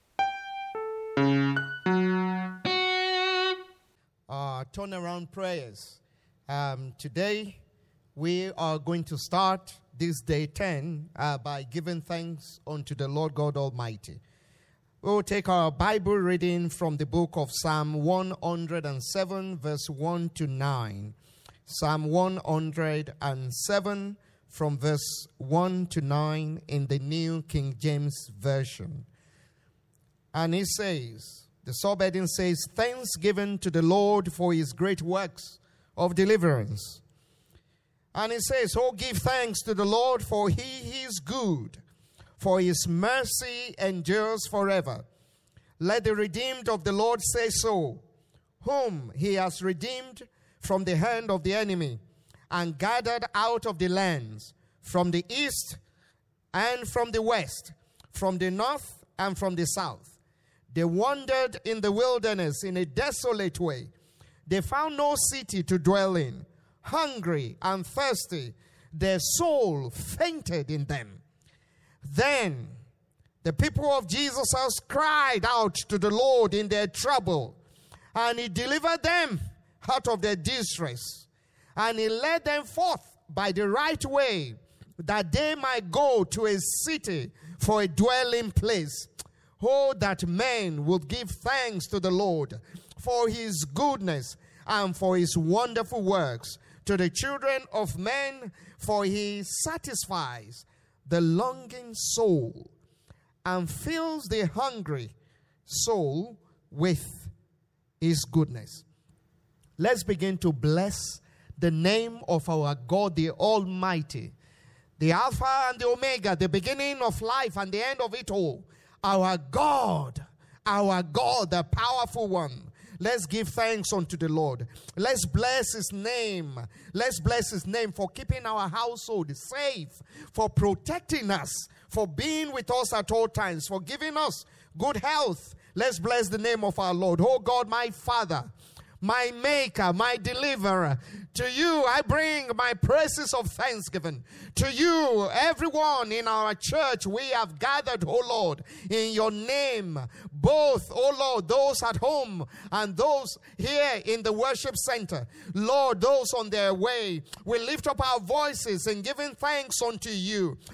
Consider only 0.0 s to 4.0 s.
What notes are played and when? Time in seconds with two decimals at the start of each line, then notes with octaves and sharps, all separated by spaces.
0.19 G5
0.75 A4
1.17 C#3
1.56 F#6
1.86 F#3
2.66 F#4